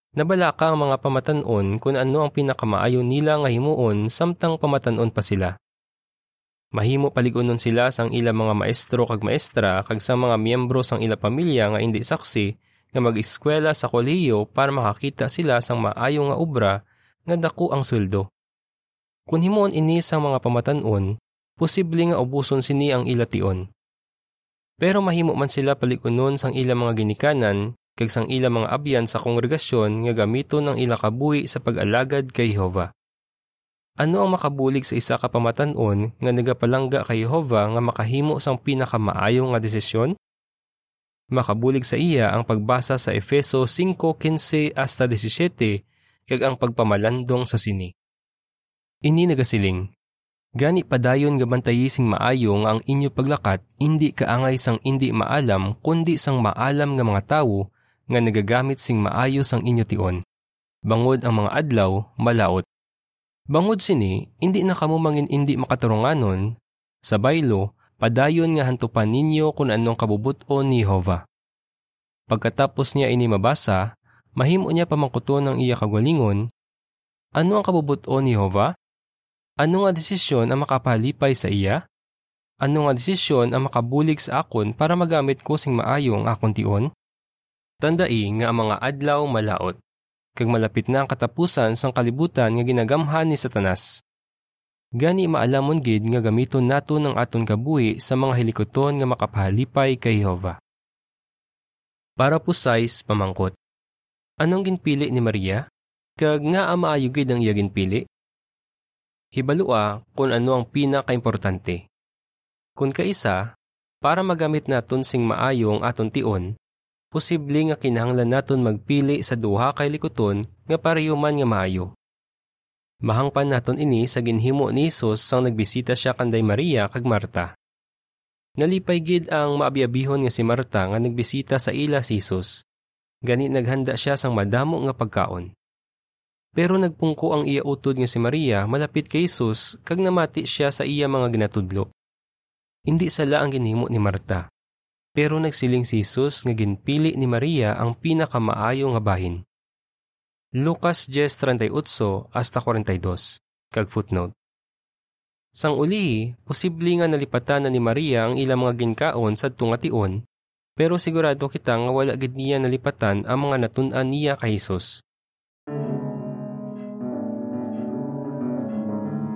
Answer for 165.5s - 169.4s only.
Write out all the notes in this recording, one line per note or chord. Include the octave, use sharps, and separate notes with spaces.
D3 A3
C#3
B2
C#3 G#3
B2
B2
A2 D4
B2
B2
A2
B2
B2
C#3
C#3
C#3
B2
A2 C#4
A2
G#2
G#2
A2 D3